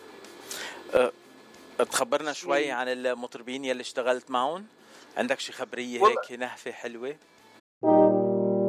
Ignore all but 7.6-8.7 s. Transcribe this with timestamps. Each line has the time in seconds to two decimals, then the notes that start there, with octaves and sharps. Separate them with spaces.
7.83 A#2 G3 D#4 G4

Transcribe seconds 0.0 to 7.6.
أه تخبرنا شوي عن المطربين يلي اشتغلت معهم؟ عندك شي خبرية هيك نهفة حلوة؟